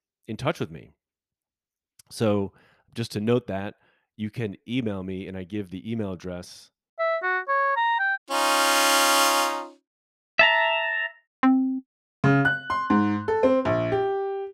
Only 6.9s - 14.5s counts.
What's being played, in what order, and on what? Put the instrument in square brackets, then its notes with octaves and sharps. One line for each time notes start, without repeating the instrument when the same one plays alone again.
[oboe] E5
F#4
C#5
A#5
G5
[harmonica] C#4 D#4 F4
[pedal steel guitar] E5 A5 A#5
[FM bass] C4
[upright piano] C#3
F#6
C6
G#2
A4
C4
A#1
G4